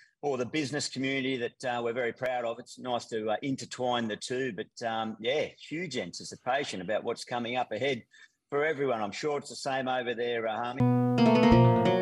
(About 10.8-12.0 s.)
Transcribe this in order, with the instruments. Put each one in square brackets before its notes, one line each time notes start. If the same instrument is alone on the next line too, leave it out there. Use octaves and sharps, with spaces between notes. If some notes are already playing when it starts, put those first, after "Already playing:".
Already playing: [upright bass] B2 [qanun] B3
[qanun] A#3
A3
B3
A#3
[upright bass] B2 [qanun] F3
[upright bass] A#2
A2
[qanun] F#3